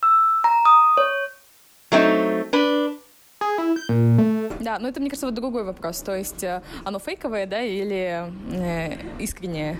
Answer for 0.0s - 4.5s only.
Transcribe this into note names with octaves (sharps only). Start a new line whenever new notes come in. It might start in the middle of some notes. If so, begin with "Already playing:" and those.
E6
A#5
D#6
C#5
F#3 A3 C4 D#4
D4 B4
G#4
E4
G6
A#2
A3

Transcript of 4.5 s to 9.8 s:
Да, но это, мне кажется, вот другой вопрос. То есть э, оно фейковое, да, или э, искреннее.